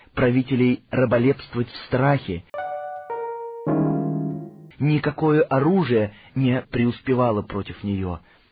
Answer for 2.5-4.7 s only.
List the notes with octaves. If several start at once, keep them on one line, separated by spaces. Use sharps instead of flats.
D5 F#5
A#4
D#3 G3 G#3 C#4 E4 F4